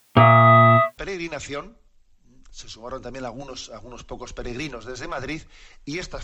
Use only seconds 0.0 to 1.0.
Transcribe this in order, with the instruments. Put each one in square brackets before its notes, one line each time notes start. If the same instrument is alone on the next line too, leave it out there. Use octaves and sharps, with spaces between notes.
[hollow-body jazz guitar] A#2 [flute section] E5 C#6 D#6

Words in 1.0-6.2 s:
peregrinación se sumaron también algunos, algunos pocos peregrinos desde Madrid y estas